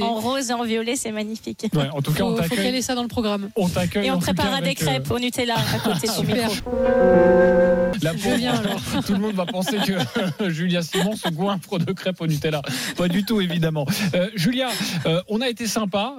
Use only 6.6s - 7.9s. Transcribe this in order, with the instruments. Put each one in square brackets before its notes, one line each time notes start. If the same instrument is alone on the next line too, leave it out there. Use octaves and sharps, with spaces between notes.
[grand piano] B3
[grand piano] A#3 [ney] C5
[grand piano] B3
F#3
F3
F#3